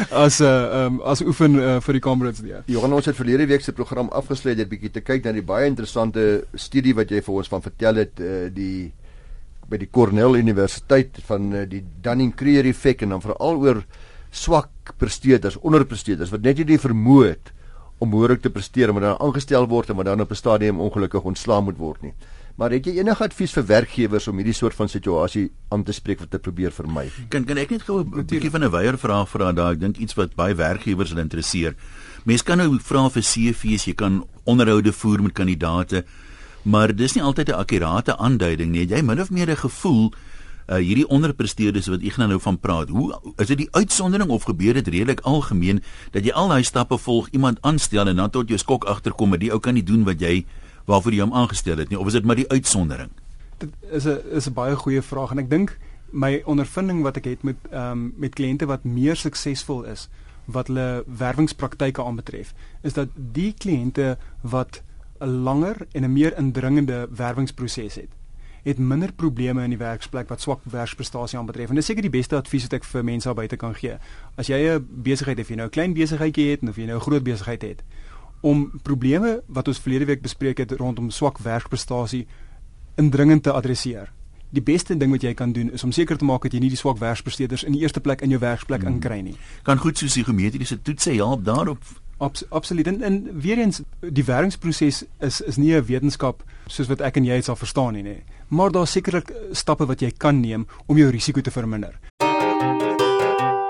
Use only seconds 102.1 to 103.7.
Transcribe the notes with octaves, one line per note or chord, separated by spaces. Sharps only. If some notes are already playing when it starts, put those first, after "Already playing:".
D3 D#4 G4
F3 G#3
C3
F3 G#3
C3 G4 B4
F3 G#3
C3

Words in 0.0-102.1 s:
as uh, um, as oefen uh, vir die Comrades nie. Johan ons het verlede week se program afgesluit net bietjie te kyk na die baie interessante studie wat jy vir ons van vertel het uh, die by die Cornell Universiteit van uh, die Dunning-Kruger effek en dan veral oor swak presteerders, onderpresteerders wat net nie die vermoë het om behoorlik te presteer maar dan aangestel word en maar dan op 'n stadium ongelukkig ontslaa moet word nie. Maar het jy enige advies vir werkgewers om hierdie soort van situasie aan te spreek wat te probeer vermy? Kan kan ek net gou 'n bietjie van 'n weier vraag vra daai ek dink iets wat baie werkgewers wil interesseer. Mense kan nou vra vir CV's, jy kan onderhoude voer met kandidaate, maar dis nie altyd 'n akkurate aanduiding nie. Jy min of meer 'n gevoel uh hierdie onderpresteerdes wat ek nou van praat. Hoe is dit die uitsondering of gebeur dit redelik algemeen dat jy al daai stappe volg, iemand aanstel en dan tot jou skok agterkom dat die ou kan nie doen wat jy waarvoor jy hom aangestel het nie of is dit maar die uitsondering? Dit is 'n is 'n baie goeie vraag en ek dink my ondervinding wat ek het met ehm um, met kliënte wat meer suksesvol is wat hulle werwingspraktyke aanbetref is dat die kliënte wat 'n langer en 'n meer indringende werwingsproses het het minder probleme in die werksplek wat swak werksprestasie aanbetref. En dis seker die beste advies wat ek vir mense buite kan gee. As jy 'n besigheid het, of jy nou 'n klein besigheidjie het of jy nou 'n groot besigheid het, om probleme wat ons verlede week bespreek het rondom swak werkprestasie indringend te adresseer. Die beste ding wat jy kan doen is om seker te maak dat jy nie die swak werkspresteerders in die eerste plek in jou werksplek hmm. inkry nie. Kan goed soos die gemeetiese toets sê help daarop. Abs absoluut. En, en weer eens die werkingsproses is is nie 'n wetenskap soos wat ek en jy dit sal verstaan nie, nê. Maar daar's sekerlik stappe wat jy kan neem om jou risiko te verminder.